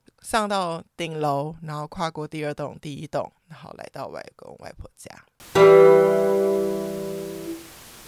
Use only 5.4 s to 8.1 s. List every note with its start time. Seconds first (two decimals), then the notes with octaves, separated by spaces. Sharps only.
5.55 E3 G3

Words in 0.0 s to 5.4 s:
上到顶楼，然后跨过第二栋、第一栋，然后来到外公外婆家，